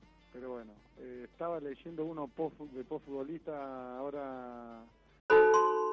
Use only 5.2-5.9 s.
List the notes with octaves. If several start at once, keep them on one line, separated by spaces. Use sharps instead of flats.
D#4 F#4 A4 C5 B5
C6